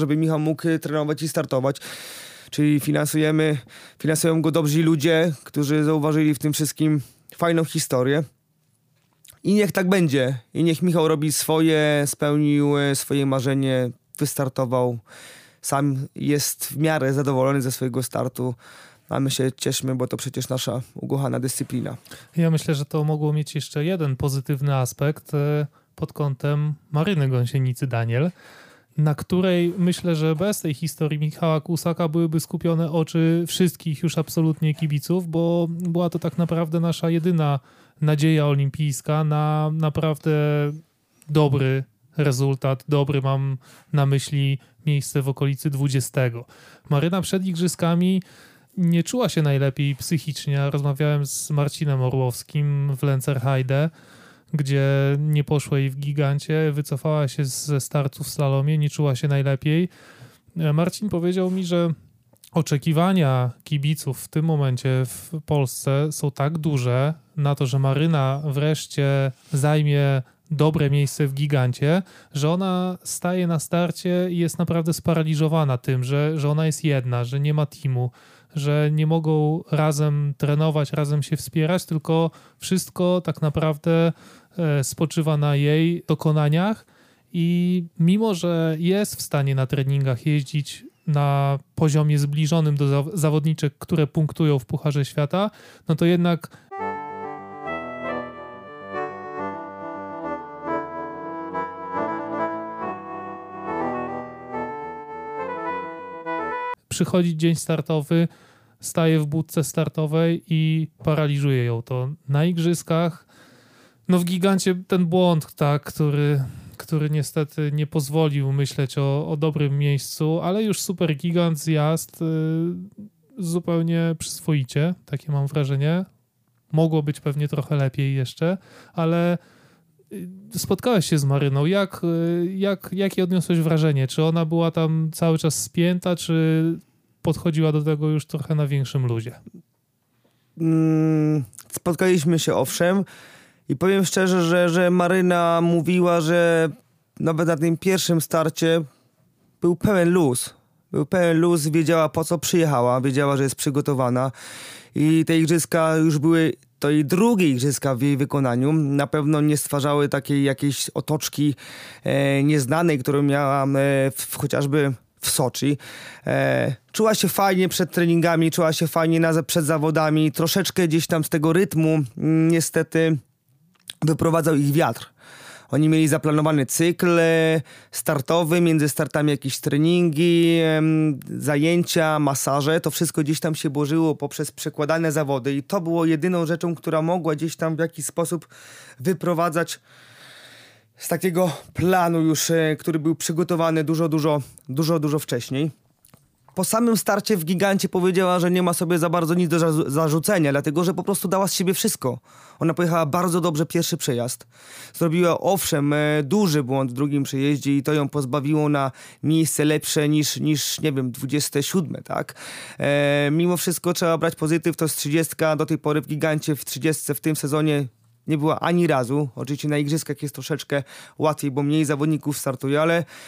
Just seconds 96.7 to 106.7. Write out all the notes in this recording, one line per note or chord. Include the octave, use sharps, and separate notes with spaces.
G4
G2 A4
D3
G2
D3 G4
G2
D3
E2 E5
B2
E2
C5
B2 D5
E2
B2
G2
D3
G2
D3 F#4
G2
D3
G2 D4
E3
G2
E3
G2
E3
E2 D4
D3
E2
D3 E4
E2
D3
F#2
E3
F#2
E3 E4
F#2
E3
A2 D4
E3 E4
D4
A2
D4
E3 E4
A2
E3
G2 F#4
E3
G2
E3
G2
E3
E2 A4
B2 G4
E2 F#4
B2 G4
E2
B2
E2 A4
D3
E2
D3
E2
D3
F#2 C5
B4
E3 A4
F#2 B4
E3
F#2
E3
E3 B4
E2 A4
B4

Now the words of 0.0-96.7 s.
żeby Michał mógł trenować i startować. Czyli finansujemy, finansują go dobrzy ludzie, którzy zauważyli w tym wszystkim fajną historię. I niech tak będzie. I niech Michał robi swoje, spełnił e, swoje marzenie, wystartował. Sam jest w miarę zadowolony ze swojego startu a my się cieszmy, bo to przecież nasza ukochana dyscyplina. Ja myślę, że to mogło mieć jeszcze jeden pozytywny aspekt e, pod kątem Maryny Gąsienicy Daniel, na której myślę, że bez tej historii Michała Kusaka byłyby skupione oczy wszystkich już absolutnie kibiców, bo była to tak naprawdę nasza jedyna nadzieja olimpijska na naprawdę dobry rezultat. Dobry mam na myśli miejsce w okolicy 20. Maryna przed igrzyskami nie czuła się najlepiej psychicznie. Rozmawiałem z Marcinem Orłowskim w Lencerheide, gdzie nie poszło jej w gigancie, wycofała się ze startu w slalomie, nie czuła się najlepiej. Marcin powiedział mi, że oczekiwania kibiców w tym momencie w Polsce są tak duże na to, że Maryna wreszcie zajmie dobre miejsce w gigancie, że ona staje na starcie i jest naprawdę sparaliżowana tym, że, że ona jest jedna, że nie ma teamu, że nie mogą razem trenować, razem się wspierać, tylko wszystko tak naprawdę e, spoczywa na jej dokonaniach. I mimo, że jest w stanie na treningach jeździć na poziomie zbliżonym do zawodniczek, które punktują w Pucharze Świata, no to jednak